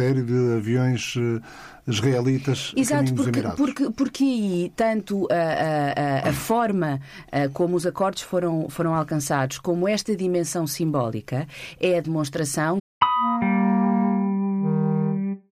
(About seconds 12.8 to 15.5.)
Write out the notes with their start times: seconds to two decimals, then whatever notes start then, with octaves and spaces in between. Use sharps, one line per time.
13.02 B5 D#6
13.17 A#3
13.42 G3
14.60 D#3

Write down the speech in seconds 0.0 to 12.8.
aéreo de aviões israelitas Exato, porque, porque, porque aí tanto a, a, a forma como os acordos foram, foram alcançados, como esta dimensão simbólica, é a demonstração